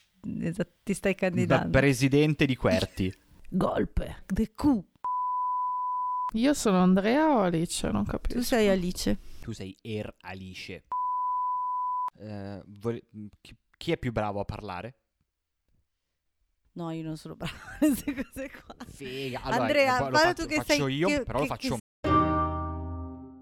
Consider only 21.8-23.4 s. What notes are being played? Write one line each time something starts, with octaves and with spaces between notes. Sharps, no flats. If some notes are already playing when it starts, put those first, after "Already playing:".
E2 C3 D#4 G4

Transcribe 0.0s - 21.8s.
esatto, ti stai Da candidando? presidente di Querti. Golpe. The Q. Io sono Andrea o Alice? Non Tu capisco. sei Alice. Tu sei Er Alice. Eh, vol- chi, chi è più bravo a parlare? No, io non sono brava a queste cose qua. Figa. Andrea, poi lo faccio, tu che faccio sei- io, che- però lo che- faccio che